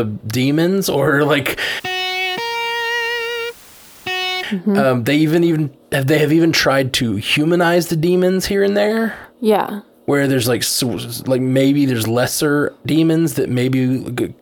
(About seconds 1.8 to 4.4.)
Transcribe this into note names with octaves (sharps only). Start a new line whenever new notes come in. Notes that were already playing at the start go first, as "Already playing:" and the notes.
F#4
A#4
F#4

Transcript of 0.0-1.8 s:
demons or like